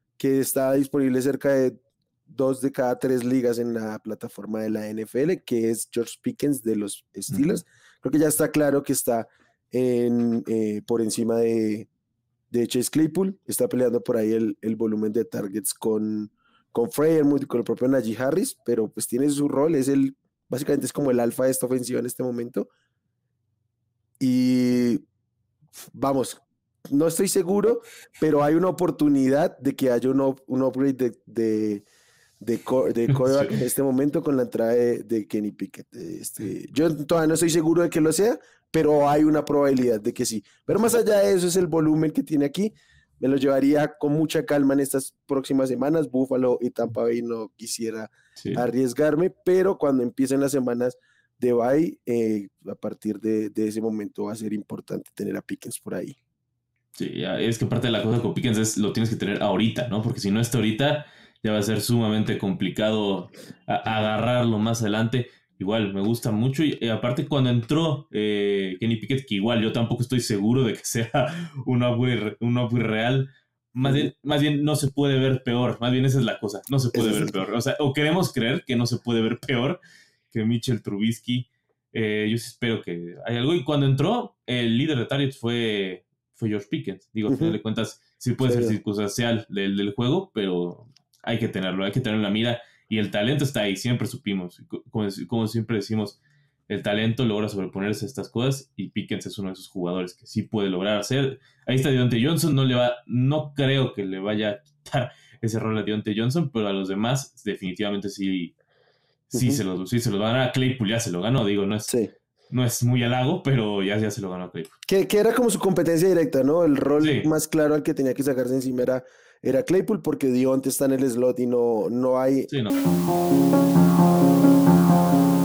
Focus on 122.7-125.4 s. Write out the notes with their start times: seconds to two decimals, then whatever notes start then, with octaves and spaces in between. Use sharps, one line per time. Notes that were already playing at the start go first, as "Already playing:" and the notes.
Already playing: C#4
122.85 F2
123.08 F3
123.31 C#3
123.53 C#4
123.75 F2
123.99 F3
124.21 C#3
124.44 C#4
124.67 F2
124.89 F3
125.12 C#3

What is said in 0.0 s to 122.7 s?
que está disponible cerca de dos de cada tres ligas en la plataforma de la NFL, que es George Pickens de los Steelers. Creo que ya está claro que está en, eh, por encima de, de, Chase Claypool, está peleando por ahí el, el volumen de targets con, con Freyermuth y con el propio Najee Harris, pero pues tiene su rol, es el, básicamente es como el alfa de esta ofensiva en este momento. Y vamos, no estoy seguro, pero hay una oportunidad de que haya un, un upgrade de, de, de, en este momento con la entrada de, Kenny Pickett. Este, yo todavía no estoy seguro de que lo sea, pero hay una probabilidad de que sí. Pero más allá de eso es el volumen que tiene aquí. Me lo llevaría con mucha calma en estas próximas semanas. Buffalo y Tampa Bay no quisiera arriesgarme, pero cuando empiecen las semanas de Bay, eh, a partir de, de ese momento va a ser importante tener a Pickens por ahí. Sí, es que parte de la cosa con Pickens es lo tienes que tener ahorita, ¿no? Porque si no está ahorita, ya va a ser sumamente complicado agarrarlo más adelante. Igual, me gusta mucho. Y, aparte, cuando entró eh, Kenny Pickett, que igual yo tampoco estoy seguro de que sea un upgrade, un real. Más bien, más bien no se puede ver peor. Más bien esa es la cosa. No se puede ver peor. O sea, o queremos creer que no se puede ver peor que Mitchell Trubisky. Eh, yo espero que hay algo. Y cuando entró, el líder de targets fue fue George Pickens. Digo, al final de cuentas, sí puede ser circunstancial del, del juego, pero hay que tenerlo, hay que tenerlo en la mira. Y el talento está ahí, siempre supimos. Como, como siempre decimos, el talento logra sobreponerse a estas cosas y Pickens es uno de esos jugadores que sí puede lograr hacer. Ahí está Deontay Johnson, no le va, no creo que le vaya a quitar ese rol a Deontay Johnson, pero a los demás definitivamente sí, sí, se, los, sí se los van a. Claypool ya se lo ganó, digo, no es, no es muy halago, pero ya, ya se lo ganó a Claypool. Que, que, era como su competencia directa, ¿no? El rol más claro al que tenía que sacarse encima era, era Claypool, porque Dionte está en el slot y no, no hay.